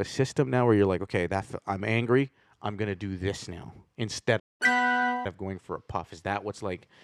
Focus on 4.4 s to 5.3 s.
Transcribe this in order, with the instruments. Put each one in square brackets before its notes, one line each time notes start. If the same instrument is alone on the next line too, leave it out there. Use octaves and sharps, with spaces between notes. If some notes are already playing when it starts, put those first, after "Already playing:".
[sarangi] B3 [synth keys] F#6 G6 B6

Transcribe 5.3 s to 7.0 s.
of going for a puff? Is that what's like